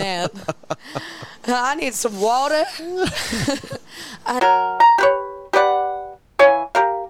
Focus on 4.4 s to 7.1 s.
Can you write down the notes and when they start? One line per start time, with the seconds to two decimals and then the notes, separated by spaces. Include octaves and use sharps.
4.41 F#3 A#4
4.80 A#5
4.98 G4 B4 C#5
5.53 G4 B4 D5 F#5
6.39 E3 C#5 F5 G#5
6.75 G4 A#4 F5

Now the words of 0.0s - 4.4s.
that. I need some water. I